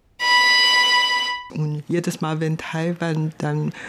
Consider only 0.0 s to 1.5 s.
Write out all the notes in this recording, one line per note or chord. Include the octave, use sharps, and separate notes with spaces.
B5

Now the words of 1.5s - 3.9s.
Und jedes Mal, wenn Taiwan dann